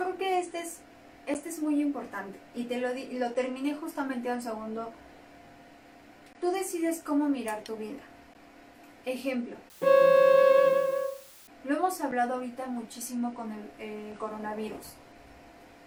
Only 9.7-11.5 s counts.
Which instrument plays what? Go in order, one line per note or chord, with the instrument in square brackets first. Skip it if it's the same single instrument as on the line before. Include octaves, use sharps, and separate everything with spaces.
[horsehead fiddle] C5 C#5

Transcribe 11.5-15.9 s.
lo hemos hablado ahorita muchísimo con el, coronavirus.